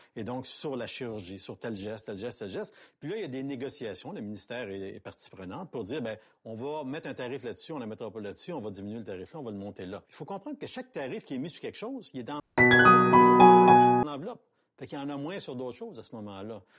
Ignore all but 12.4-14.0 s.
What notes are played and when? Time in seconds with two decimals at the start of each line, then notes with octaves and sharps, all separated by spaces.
12.58 B2 B6
12.71 G#6
12.79 F#6
12.85 F#3 D#6
13.12 B2 B5
13.39 F#3 G#5
13.67 B2 G#5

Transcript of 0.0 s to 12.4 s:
Et donc, sur la chirurgie, sur tel geste, tel geste, tel geste. Puis là, il y a des négociations. Le ministère est, est partie prenante pour dire, ben, on va mettre un tarif là-dessus, on ne le mettra pas là-dessus, on va diminuer le tarif là, on va le monter là. Il faut comprendre que chaque tarif qui est mis sur quelque chose, il est dans